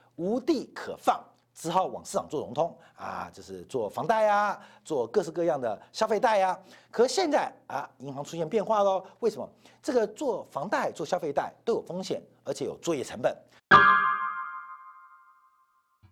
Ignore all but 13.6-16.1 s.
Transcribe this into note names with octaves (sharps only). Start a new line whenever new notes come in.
C6 D6 D#6 F6 G6 G#6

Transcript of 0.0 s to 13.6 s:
无地可放。只好往市场做融通啊，就是做房贷呀，做各式各样的消费贷呀。可现在啊，银行出现变化喽。为什么？这个做房贷、做消费贷都有风险，而且有作业成本。